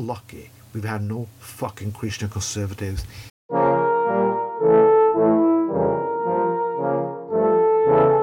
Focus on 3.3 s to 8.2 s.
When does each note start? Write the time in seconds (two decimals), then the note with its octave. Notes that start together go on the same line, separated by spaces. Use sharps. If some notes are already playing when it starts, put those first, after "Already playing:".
3.51 C#3 F3 A#3 A#4
4.05 A#2 G3 A#3
4.59 C#3 E3 A3 A4
5.13 A2 E3 A3 E4
5.67 F2 C#3 E3 G3 A#4
6.22 G2 F3 A#3
6.76 C#3 F3 A#3
7.30 G2 F3 A3 A4
7.84 E2 C#3 E3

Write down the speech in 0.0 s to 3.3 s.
lucky, we will have no fucking Christian conservatives